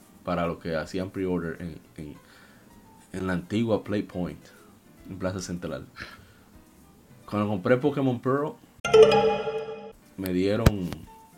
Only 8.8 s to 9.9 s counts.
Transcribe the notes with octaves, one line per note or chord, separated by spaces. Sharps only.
F5
A4
D5
G#5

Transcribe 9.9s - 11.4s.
me dieron